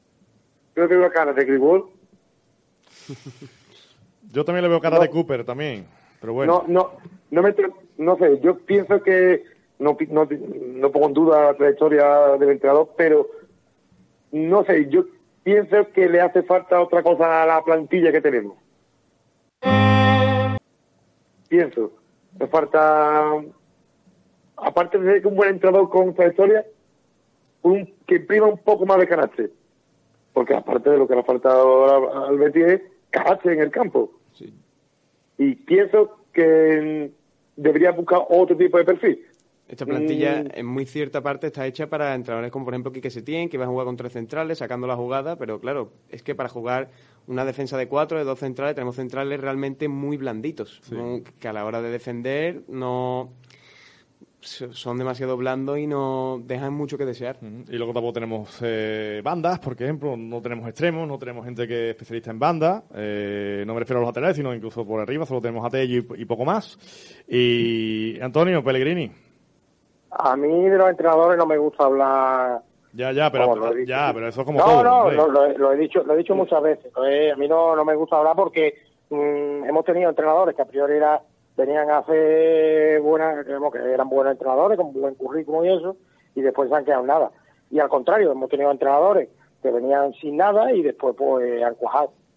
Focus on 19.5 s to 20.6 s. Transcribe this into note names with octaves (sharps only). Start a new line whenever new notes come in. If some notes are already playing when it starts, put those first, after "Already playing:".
G#2 C4